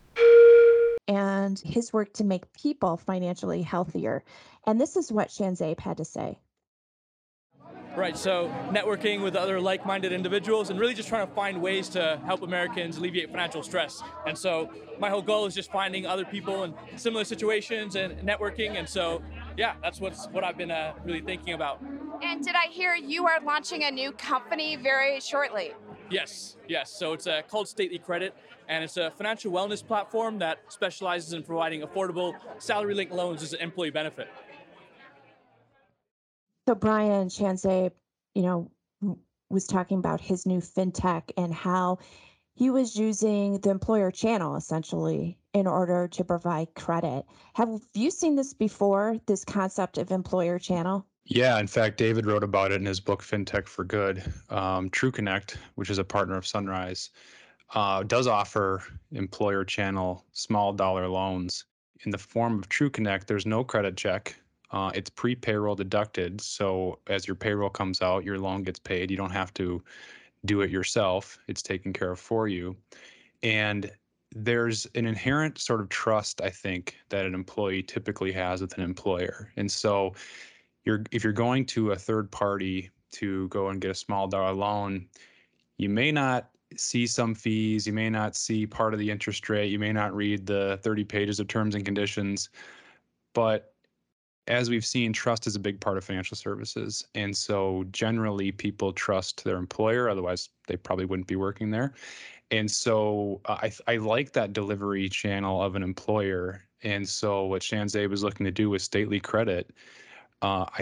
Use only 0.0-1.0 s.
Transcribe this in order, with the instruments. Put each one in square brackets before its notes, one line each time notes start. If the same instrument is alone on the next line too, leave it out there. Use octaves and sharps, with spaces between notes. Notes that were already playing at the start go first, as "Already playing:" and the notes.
[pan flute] A#4